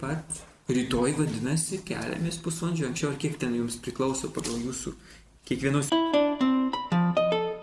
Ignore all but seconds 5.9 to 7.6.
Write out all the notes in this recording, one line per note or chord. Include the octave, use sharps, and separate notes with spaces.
E4
D4
C4
B5
F3
D#5
A4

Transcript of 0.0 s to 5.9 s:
pat, rytoj vadinasi, keliamės pusvalandžio anksčiau, ar kiek ten jums priklauso pagal jūsų, kiekvienos